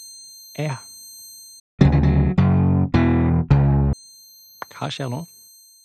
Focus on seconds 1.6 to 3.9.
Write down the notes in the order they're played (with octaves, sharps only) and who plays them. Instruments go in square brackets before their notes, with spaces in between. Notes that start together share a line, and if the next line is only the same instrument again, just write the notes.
[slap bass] D2 C#3 F#3
E3
F#3
F#2 C#3
E2 B2 E3
C#2 C#3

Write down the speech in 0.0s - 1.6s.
Ja.